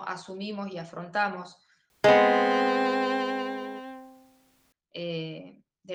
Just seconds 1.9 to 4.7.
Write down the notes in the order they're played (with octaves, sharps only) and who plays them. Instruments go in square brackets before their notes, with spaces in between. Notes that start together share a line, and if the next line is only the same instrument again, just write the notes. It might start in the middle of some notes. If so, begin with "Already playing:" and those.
[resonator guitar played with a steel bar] G#3 B3 [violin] C4